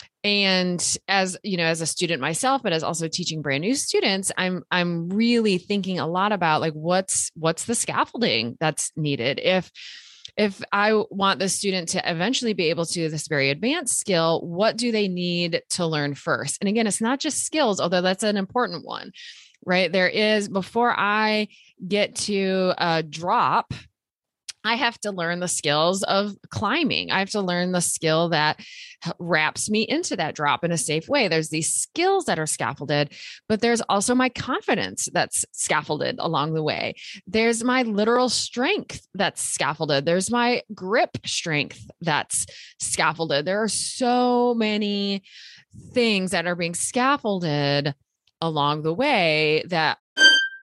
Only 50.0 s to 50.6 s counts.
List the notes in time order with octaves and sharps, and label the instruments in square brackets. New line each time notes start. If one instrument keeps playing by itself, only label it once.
[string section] G6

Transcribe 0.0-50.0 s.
and as you know as a student myself but as also teaching brand new students i'm i'm really thinking a lot about like what's what's the scaffolding that's needed? If if i want the student to eventually be able to do this very advanced skill what do they need to learn first? And again it's not just skills although that's an important one right? There is before i get to a drop I have to learn the skills of climbing. I have to learn the skill that wraps me into that drop in a safe way. There's these skills that are scaffolded, but there's also my confidence that's scaffolded along the way. There's my literal strength that's scaffolded. There's my grip strength that's scaffolded. There are so many things that are being scaffolded along the way that